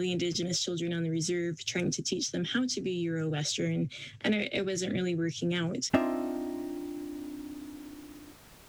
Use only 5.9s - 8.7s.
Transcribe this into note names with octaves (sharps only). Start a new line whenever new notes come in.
C4 D4 D#4 F4 E5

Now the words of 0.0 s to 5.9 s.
the Indigenous children on the reserve, trying to teach them how to be Euro Western, and it, it, wasn't really working out.